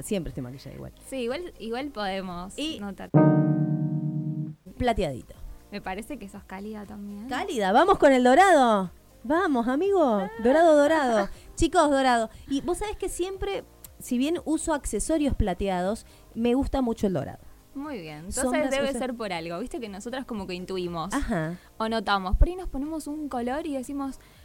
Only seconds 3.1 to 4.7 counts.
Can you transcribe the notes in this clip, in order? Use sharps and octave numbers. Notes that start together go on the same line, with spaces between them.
D3 D#3 F#3 A#3 D#4